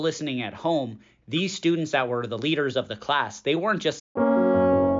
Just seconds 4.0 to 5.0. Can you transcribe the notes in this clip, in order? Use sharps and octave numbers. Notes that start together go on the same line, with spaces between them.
A#3 C#4
F#3
F#2
F#1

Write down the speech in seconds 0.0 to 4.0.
listening at home, these students that were the leaders of the class, they weren't just